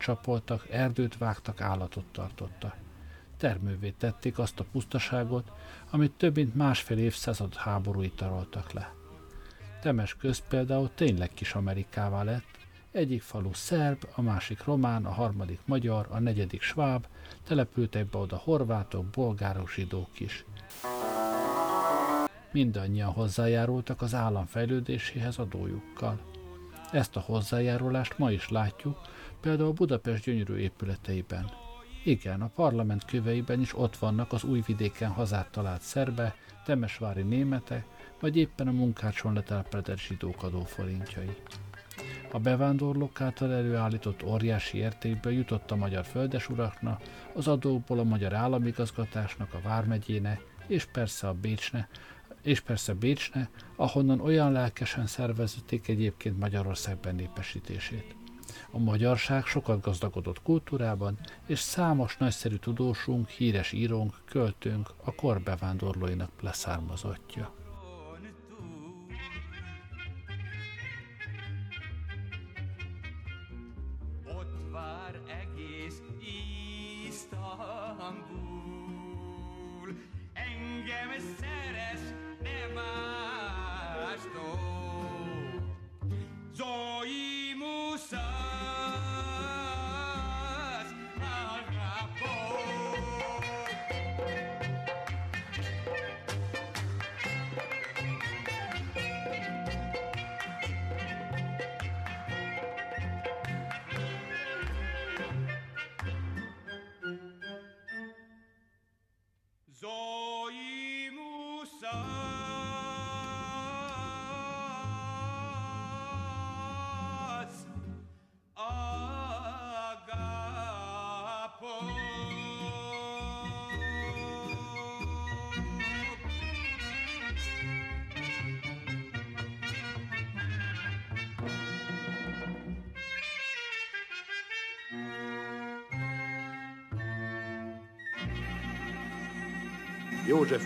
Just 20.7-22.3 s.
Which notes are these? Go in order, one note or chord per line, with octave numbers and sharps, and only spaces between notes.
B2
A2
A2
B2
C#3
E3
F#3
E3
D3
C#3
D3